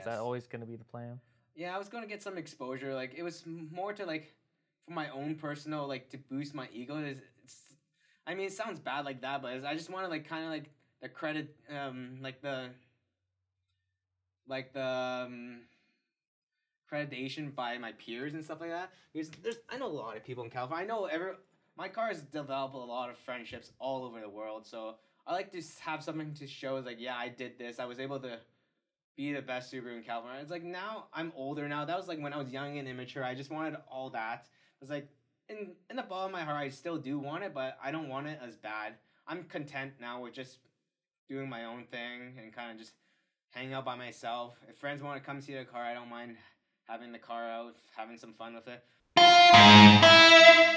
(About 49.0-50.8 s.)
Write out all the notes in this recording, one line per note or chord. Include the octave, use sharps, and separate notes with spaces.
F4
G#2
E4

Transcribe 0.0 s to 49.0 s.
that always going to be the plan? Yeah, I was gonna get some exposure. Like it was more to like for my own personal like to boost my ego. It's, it's I mean, it sounds bad like that, but I just want to like kind of like the credit, um, like the like the um, accreditation by my peers and stuff like that. Because there's I know a lot of people in California. I know every my car has developed a lot of friendships all over the world. So I like to have something to show. Like yeah, I did this. I was able to be the best Subaru in California. It's like now I'm older now. That was like when I was young and immature. I just wanted all that. It's like in in the bottom of my heart, I still do want it, but I don't want it as bad. I'm content now with just doing my own thing and kind of just hanging out by myself. If friends want to come see the car, I don't mind having the car out, having some fun with it.